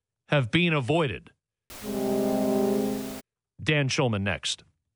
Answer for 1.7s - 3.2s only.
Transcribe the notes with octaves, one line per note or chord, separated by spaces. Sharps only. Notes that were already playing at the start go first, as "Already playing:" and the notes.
C3 G3 G#3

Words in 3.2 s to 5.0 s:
Dan Shulman next.